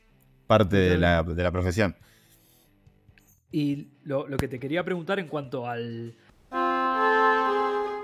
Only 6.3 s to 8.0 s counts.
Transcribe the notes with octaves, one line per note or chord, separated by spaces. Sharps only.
C4 F4
A4
G#4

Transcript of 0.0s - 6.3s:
parte de la, de la profesión. Y lo, que te quería preguntar en cuanto al,